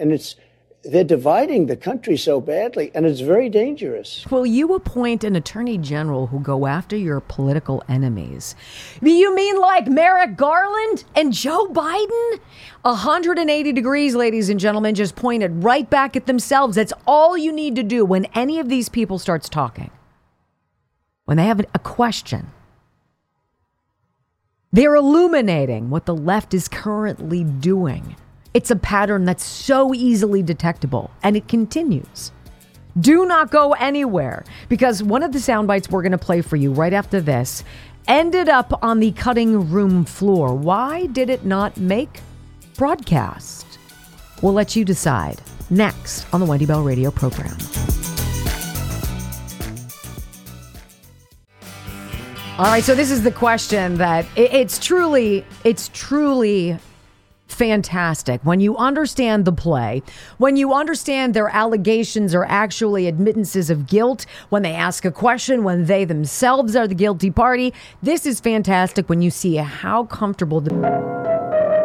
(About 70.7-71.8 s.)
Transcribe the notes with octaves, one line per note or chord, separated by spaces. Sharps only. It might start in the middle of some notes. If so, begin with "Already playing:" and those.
Already playing: C#3 F3 G#3 B3
F5
E5
D#5
D5
D#5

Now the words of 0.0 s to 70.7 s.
And it's, they're dividing the country so badly and it's very dangerous. Will you appoint an attorney general who go after your political enemies? You mean like Merrick Garland and Joe Biden? 180 degrees, ladies and gentlemen, just pointed right back at themselves. That's all you need to do when any of these people starts talking. When they have a question. They're illuminating what the left is currently doing. It's a pattern that's so easily detectable, and it continues. Do not go anywhere because one of the sound bites we're going to play for you right after this ended up on the cutting room floor. Why did it not make broadcast? We'll let you decide next on the Wendy Bell Radio program. All right, so this is the question that it, it's truly, it's truly fantastic when you understand the play, when you understand their allegations are actually admittances of guilt, when they ask a question, when they themselves are the guilty party. This is fantastic when you see how comfortable the